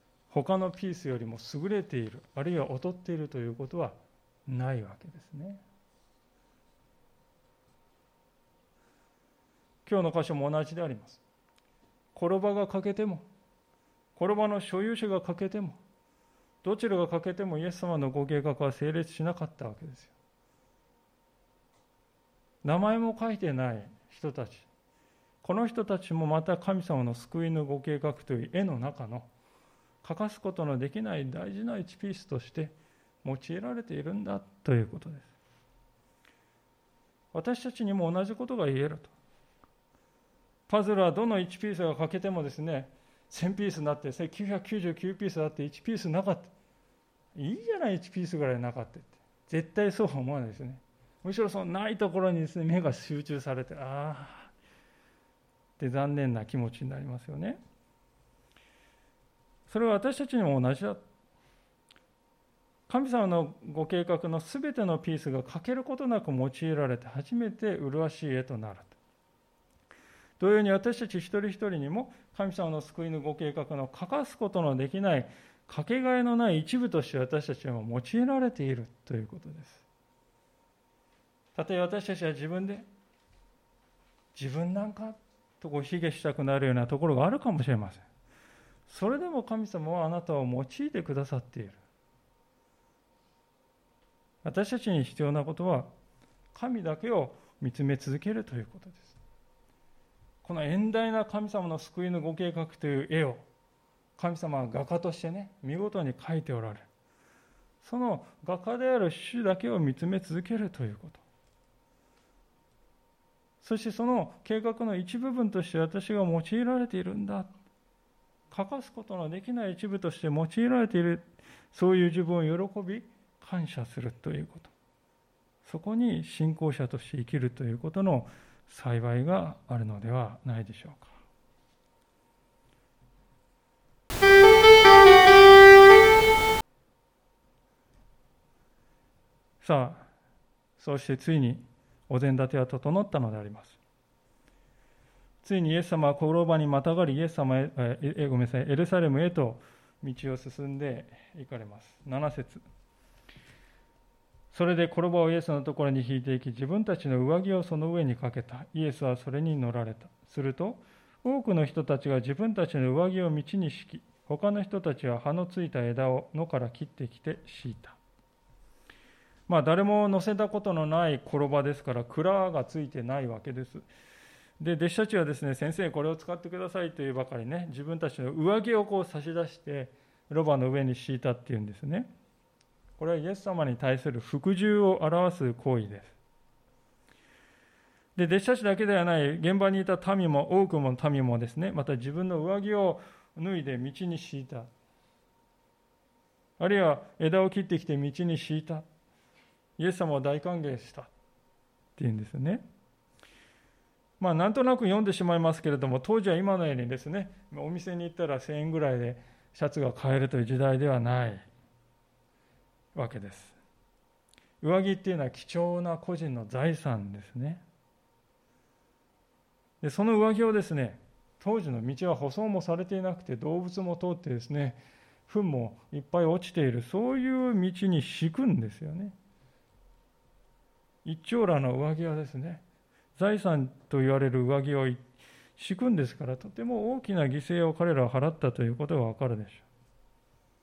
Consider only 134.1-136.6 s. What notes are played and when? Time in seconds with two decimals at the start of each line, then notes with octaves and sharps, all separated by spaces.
134.22 G4
134.43 A4
134.63 A4
134.85 G4
135.06 F#4
135.27 G4
135.89 A4
136.21 A4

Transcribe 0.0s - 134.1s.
他のピースよりも優れている、あるいは劣っているということはないわけですね。今日の箇所も同じであります。転ばが欠けても、転ばの所有者が欠けても、どちらが欠けてもイエス様のご計画は成立しなかったわけですよ。名前も書いてない人たち、この人たちもまた神様の救いのご計画という絵の中の 欠かすことのできない大事な1ピースとして 用いられているんだということです。私たちにも同じことが言えると。パズルはどの1ピースが欠けてもですね、1000ピースになって、999ピースだって1ピースなかった。いいじゃない、1ピースぐらいなかったって。絶対そうは思わないですね。むしろそのないところにですね、目が集中されて、ああ、って残念な気持ちになりますよね。それは私たちにも同じだ。神様のご計画のすべてのピースが欠けることなく用いられて初めて麗しい絵となると。同様に私たち一人一人にも神様の救いのご計画の欠かすことのできないかけがえのない一部として私たちは用いられているということです。たとえ私たちは自分で自分なんかとこう卑下したくなるようなところがあるかもしれません。それでも神様はあなたを用いてくださっている。私たちに必要なことは、神だけを見つめ続けるということです。この遠大な神様の救いのご計画という絵を、神様は画家としてね、見事に描いておられる。その画家である主だけを見つめ続けるということ。そしてその計画の一部分として私が用いられているんだ。欠かすことのできない一部として用いられている、そういう自分を喜び、感謝するということ。そこに信仰者として生きるということの幸いがあるのではないでしょうか。